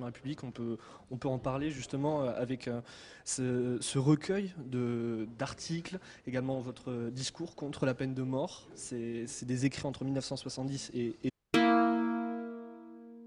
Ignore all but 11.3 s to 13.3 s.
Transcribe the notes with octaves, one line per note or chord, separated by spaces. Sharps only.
A#3 E4